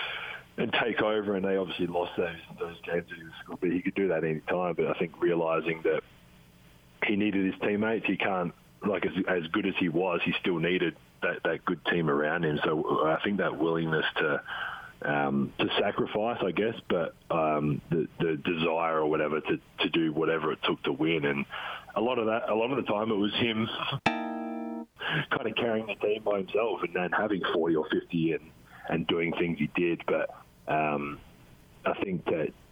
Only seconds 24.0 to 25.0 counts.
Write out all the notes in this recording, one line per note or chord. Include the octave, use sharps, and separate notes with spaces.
A#3 D#4 E4 G5 A5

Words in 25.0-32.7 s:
kind of carrying the team by himself and then having forty or fifty and and doing things he did. But um, I think that